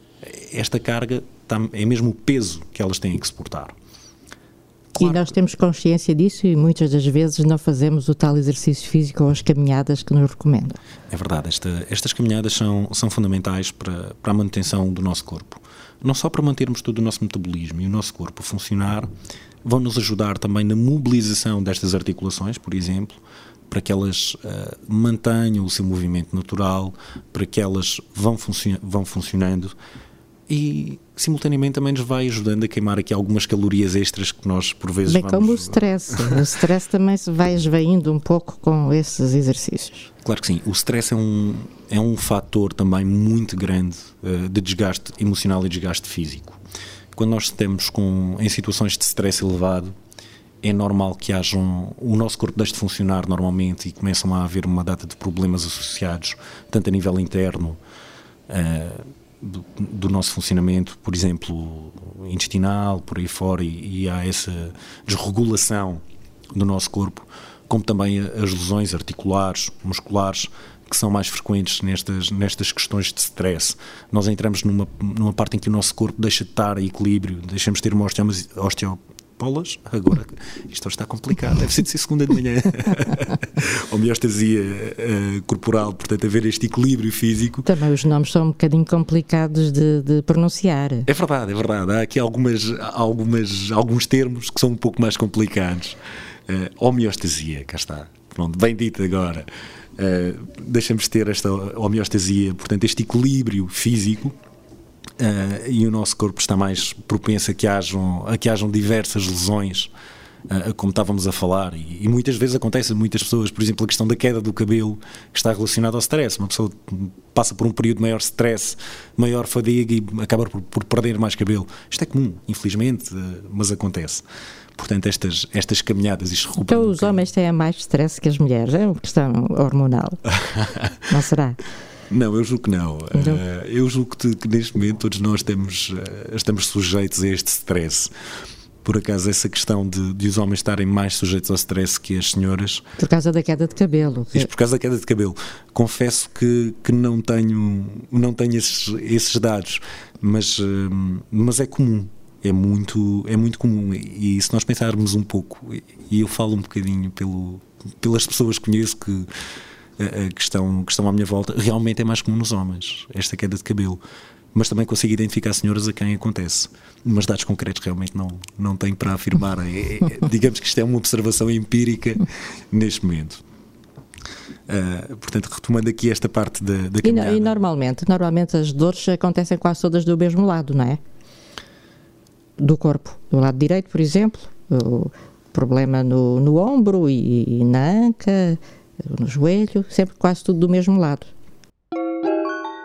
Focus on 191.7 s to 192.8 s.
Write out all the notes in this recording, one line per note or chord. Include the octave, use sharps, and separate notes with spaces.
E4 C5
E4 F#4 G4 D#5
C#6 F#6
A5